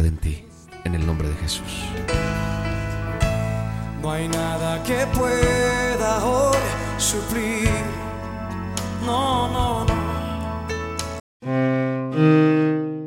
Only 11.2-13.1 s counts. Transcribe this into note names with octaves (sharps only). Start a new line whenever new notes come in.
C3
D#3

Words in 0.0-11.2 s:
en ti, en el nombre de Jesús. No hay nada que pueda hoy suplir. No, no, no.